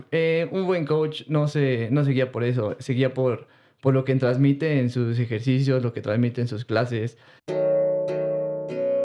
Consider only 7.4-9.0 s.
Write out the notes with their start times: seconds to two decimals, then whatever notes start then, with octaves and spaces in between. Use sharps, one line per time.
7.48 D#3 F#3 A3
8.08 D#3 F#3 A3
8.69 B2 F#3 C#4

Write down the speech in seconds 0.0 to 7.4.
eh, un buen coach no se, no se guía por eso, se guía por, por lo que transmite en sus ejercicios, lo que transmite en sus clases,